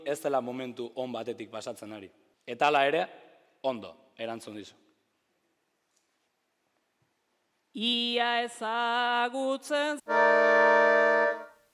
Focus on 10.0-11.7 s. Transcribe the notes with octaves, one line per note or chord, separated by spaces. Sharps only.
A3 D#4 A#4 D5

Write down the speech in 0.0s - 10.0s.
ez dela momentu on batetik pasatzen ari. Eta hala ere, ondo, erantzun dizu. Ia ezagutzen